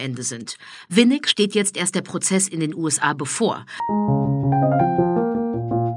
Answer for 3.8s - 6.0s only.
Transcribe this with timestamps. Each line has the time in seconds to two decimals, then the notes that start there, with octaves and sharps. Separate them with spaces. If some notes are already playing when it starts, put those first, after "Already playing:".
Already playing: A#5
3.89 G#3
4.08 C#3
4.25 C#3
4.43 C#3
4.52 G5
4.62 C4 D#5
4.72 F5
4.79 F3 G5
4.98 F3
5.16 A#3
5.35 A#3
5.54 A#2
5.71 A#2